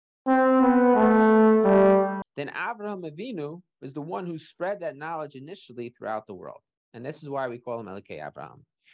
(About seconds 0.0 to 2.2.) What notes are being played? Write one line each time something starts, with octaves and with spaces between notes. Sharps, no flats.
C4
B3
A3
G3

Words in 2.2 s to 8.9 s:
Then Abraham Avinu is the one who spread that knowledge initially throughout the world. And this is why we call him Elokei Abraham.